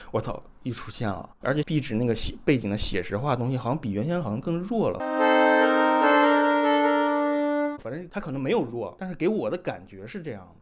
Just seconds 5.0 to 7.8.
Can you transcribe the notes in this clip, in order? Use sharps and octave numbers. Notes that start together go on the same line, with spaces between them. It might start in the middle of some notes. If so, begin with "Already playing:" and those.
Already playing: C4 D#4
A4 C5
A#4
D4 A4 C5
A#4
A#4
A4
A#4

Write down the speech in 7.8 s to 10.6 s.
反正它可能没有弱，但是给我的感觉是这样。